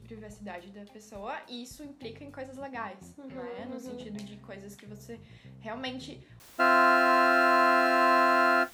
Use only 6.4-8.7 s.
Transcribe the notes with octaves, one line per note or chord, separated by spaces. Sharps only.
C4 F4 E5 F6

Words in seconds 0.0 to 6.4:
privacidade da pessoa, e isso implica em coisas legais, Uhum, né? No uhum. sentido de coisas que você realmente.